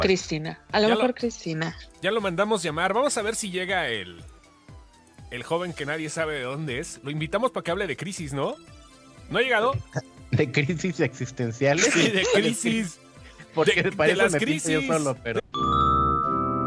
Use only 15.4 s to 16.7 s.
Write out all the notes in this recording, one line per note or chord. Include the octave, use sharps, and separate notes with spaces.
D2 C3 E3 G3 A#3 D6
D#6
E6
D#6
E2 B2 G3 C4 E4